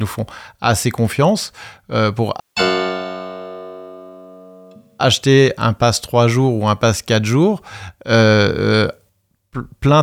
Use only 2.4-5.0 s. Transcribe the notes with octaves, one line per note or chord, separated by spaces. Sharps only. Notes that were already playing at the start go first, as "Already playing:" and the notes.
F#2 F5 F#5 A5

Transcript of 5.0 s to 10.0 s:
acheter un pass 3 jours ou un pass 4 jours, euh, plein